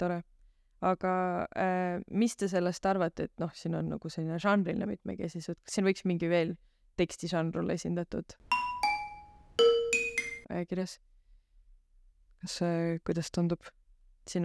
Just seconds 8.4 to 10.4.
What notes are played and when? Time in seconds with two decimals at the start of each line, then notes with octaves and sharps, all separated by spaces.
8.52 B5
8.83 G#5
9.59 A#4
9.93 D#7
10.18 C7